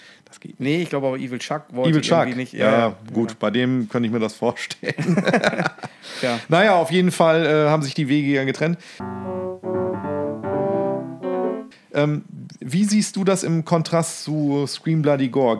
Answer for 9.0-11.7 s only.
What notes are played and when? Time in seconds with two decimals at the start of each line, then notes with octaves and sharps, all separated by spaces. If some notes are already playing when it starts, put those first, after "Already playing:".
Already playing: G2 B2
9.24 F#3
9.63 A2 F#3
9.73 G2 B2
9.84 A2
9.93 G2
10.04 G2 D3
10.23 A2
10.43 G2 B2 G3
10.53 B2 D3
10.63 A2
10.73 C3 E3
10.83 C3 E3
11.22 F#3 C4
11.33 B3
11.43 A3 C4